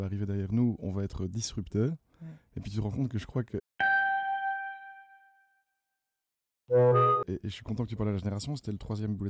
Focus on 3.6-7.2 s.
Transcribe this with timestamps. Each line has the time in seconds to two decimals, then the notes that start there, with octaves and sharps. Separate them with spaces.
3.80 G5
6.71 B2 B4
6.94 G#4 D#6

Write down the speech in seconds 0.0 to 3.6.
arriver derrière nous, on va être disrupté. Et puis tu te rends compte que je crois que.